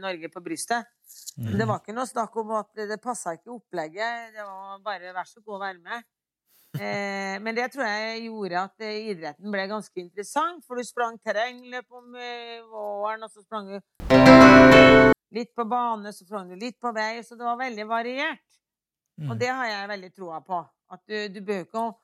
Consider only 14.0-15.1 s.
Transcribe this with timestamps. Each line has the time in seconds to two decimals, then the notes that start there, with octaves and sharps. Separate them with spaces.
14.10 C3 G3
14.26 C4 E4
14.41 D4 F#4
14.71 F#4 A4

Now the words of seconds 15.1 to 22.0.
litt på bane, så sprang du litt på vei, så det var veldig variert. Og det har jeg veldig troa på. At du, du bør ikke